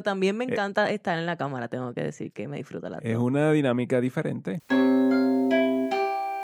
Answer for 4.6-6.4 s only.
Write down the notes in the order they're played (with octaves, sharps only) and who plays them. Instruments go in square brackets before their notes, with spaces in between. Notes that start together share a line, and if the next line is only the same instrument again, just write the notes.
[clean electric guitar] C3 [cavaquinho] C#5
[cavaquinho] F5
E4
G4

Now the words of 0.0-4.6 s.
también me eh, encanta estar en la cámara. Tengo que decir que me disfruta la Es una dinámica diferente.